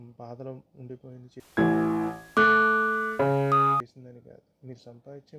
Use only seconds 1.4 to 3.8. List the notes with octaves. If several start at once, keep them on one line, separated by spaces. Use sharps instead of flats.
A1 E3 G#6
A3 D6 F#6
C#3
D#6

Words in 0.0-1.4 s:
బాధలో ఉండిపోయింది